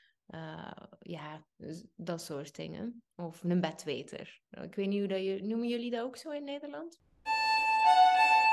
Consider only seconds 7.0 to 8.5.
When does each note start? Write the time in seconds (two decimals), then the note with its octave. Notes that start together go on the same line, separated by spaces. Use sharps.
7.26 A5
7.86 F#5
8.16 A5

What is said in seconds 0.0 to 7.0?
uh, ja, dus dat soort dingen. Of een bedweter. Ik weet niet hoe dat je... Noemen jullie dat ook zo in Nederland?